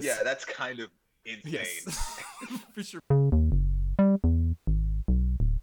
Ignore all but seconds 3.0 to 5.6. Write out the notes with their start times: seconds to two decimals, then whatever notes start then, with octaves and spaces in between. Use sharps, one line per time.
3.10 C#3
3.32 D#2
3.52 F#1
3.99 G3
4.24 E2
4.67 G#1
5.08 B1
5.40 D1